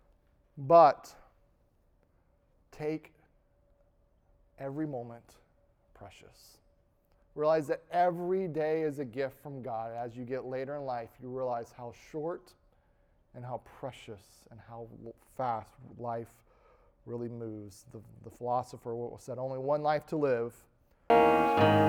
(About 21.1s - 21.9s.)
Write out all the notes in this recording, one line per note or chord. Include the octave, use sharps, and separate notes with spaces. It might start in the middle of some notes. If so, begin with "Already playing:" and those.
Already playing: E2 D#3 A#3 C#4
G#2 D#3